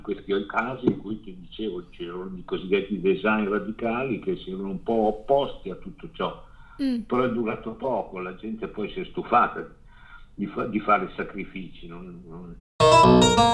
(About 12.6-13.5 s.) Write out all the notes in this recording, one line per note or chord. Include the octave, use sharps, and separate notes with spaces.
D#3
E4
B1
A#4
A#3